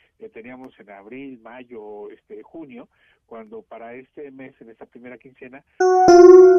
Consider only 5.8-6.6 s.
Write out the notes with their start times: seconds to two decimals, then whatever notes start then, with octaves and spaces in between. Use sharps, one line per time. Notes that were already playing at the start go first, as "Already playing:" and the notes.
Already playing: F#4
6.08 F4